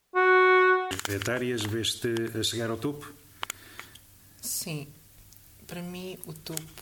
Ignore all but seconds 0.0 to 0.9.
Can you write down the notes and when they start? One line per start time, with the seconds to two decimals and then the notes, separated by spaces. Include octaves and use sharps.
0.15 F#4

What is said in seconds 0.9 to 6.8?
etárias, vês-te a chegar ao topo? Sim, para mim o topo